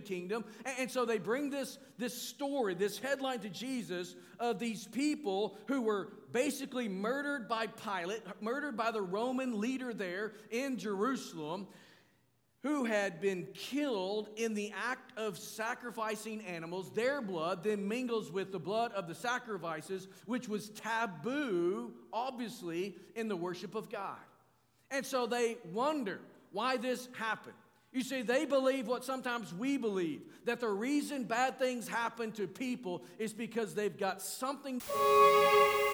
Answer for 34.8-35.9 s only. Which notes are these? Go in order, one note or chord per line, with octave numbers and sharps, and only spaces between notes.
G#4 C#5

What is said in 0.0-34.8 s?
kingdom. And so they bring this, this story, this headline to Jesus of these people who were basically murdered by Pilate, murdered by the Roman leader there in Jerusalem who had been killed in the act of sacrificing animals. Their blood then mingles with the blood of the sacrifices, which was taboo, obviously, in the worship of God. And so they wonder why this happened. You see, they believe what sometimes we believe that the reason bad things happen to people is because they've got something